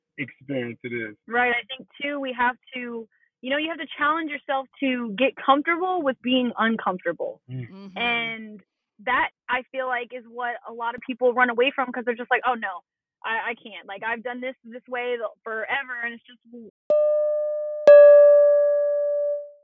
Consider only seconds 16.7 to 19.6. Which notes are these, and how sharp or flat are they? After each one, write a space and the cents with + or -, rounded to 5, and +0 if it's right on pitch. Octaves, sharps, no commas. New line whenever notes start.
D5 +40
D5 -15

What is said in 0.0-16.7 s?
experience it is. Right. I think too we have to, you know, you have to challenge yourself to get comfortable with being uncomfortable. Mhm. And that I feel like is what a lot of people run away from because they're just like, oh no, I, I can't. Like I've done this this way forever, and it's just